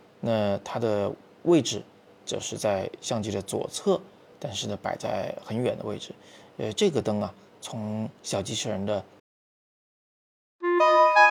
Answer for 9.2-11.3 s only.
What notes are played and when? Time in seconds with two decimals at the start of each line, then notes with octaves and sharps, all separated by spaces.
10.63 F4
10.80 D#5 B5
11.16 G#5